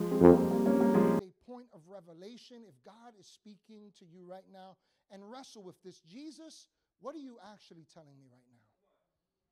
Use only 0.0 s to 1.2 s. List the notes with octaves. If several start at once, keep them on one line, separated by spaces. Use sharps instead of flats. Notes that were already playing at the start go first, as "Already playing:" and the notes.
Already playing: F3 G#3
G#3 C4
F2 C4
G3 A#3
G3 A#3
A#3 C#4
G3 A#3
F3 G#3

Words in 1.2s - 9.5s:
a point of revelation if God is speaking to you right now and wrestle with this. Jesus, what are you actually telling me right now?